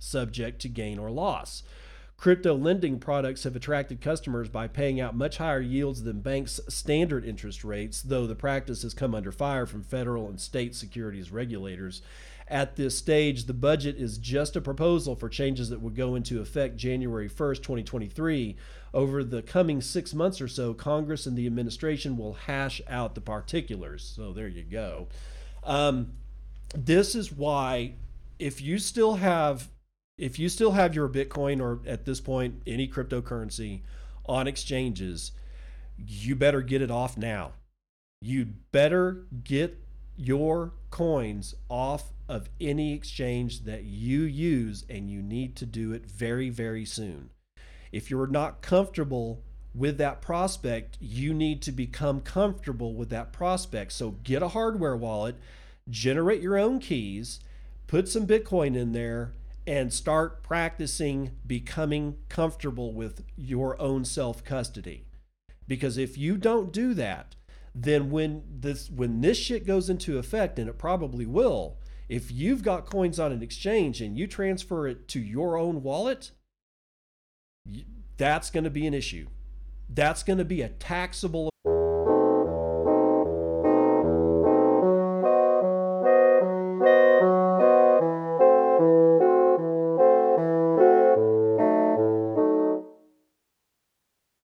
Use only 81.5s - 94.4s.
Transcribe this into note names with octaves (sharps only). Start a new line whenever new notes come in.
E2
B2 A3 C4 D#4
E2
B2 A3 C4 D#4
E2
B2 A3 C4 D#4
E2
B2 A3 C4 D#4
F#3
B3 F#4 C5 D#5
F#3
B3 F#4 C5 D#5
F#3
B3 F#4 C5 D#5
F#3
B3 F#4 C5 D#5
E3
A3 C4 F#4 C5
E3
A3 C4 F#4 C5
E3
A3 C4 F#4 C5
E3
A3 C4 F#4 C5
A2
F#3 A3 D#4
A2
F#3 A3 D#4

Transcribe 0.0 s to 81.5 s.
subject to gain or loss. Crypto lending products have attracted customers by paying out much higher yields than banks' standard interest rates, though the practice has come under fire from federal and state securities regulators. At this stage, the budget is just a proposal for changes that would go into effect January 1st, 2023. Over the coming six months or so, Congress and the administration will hash out the particulars. So there you go. Um, this is why, if you still have if you still have your Bitcoin or at this point any cryptocurrency on exchanges, you better get it off now. You better get your coins off of any exchange that you use, and you need to do it very, very soon. If you're not comfortable with that prospect, you need to become comfortable with that prospect. So get a hardware wallet, generate your own keys, put some Bitcoin in there and start practicing becoming comfortable with your own self custody. Because if you don't do that, then when this when this shit goes into effect and it probably will, if you've got coins on an exchange and you transfer it to your own wallet, that's going to be an issue. That's going to be a taxable